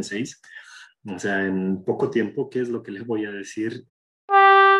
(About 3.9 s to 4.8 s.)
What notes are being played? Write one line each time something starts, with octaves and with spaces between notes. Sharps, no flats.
G4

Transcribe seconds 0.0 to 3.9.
6. O sea, en poco tiempo, ¿qué es lo que le voy a decir